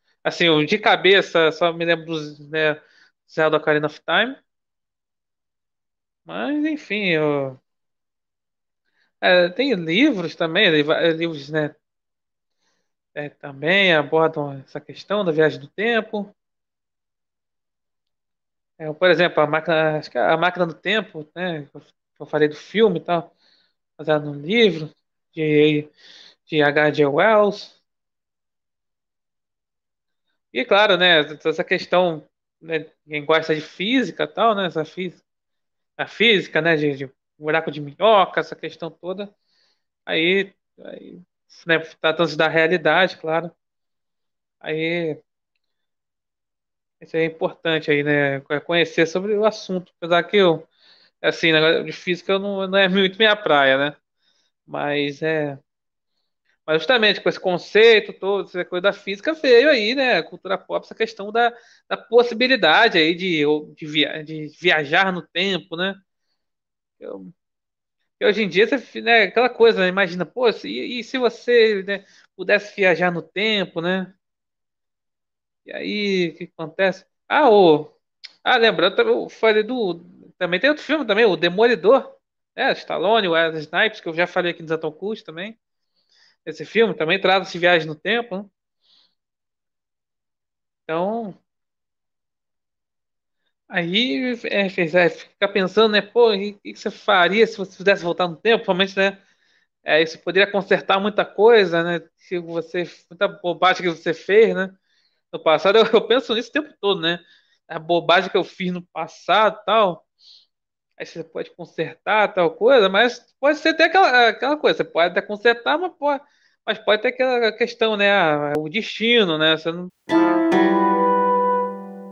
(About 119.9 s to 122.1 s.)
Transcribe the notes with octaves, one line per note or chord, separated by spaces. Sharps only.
G#2 F3 E4 A5 B5
F#3 G3 F4 B4